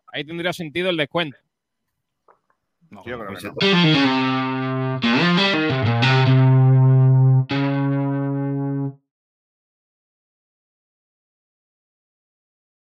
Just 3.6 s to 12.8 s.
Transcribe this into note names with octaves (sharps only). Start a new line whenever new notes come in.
G3
F3
D#3
C#3
C3
A#2
F3
G3
D#3
C3
G#2
A#2
C3
C3
C#3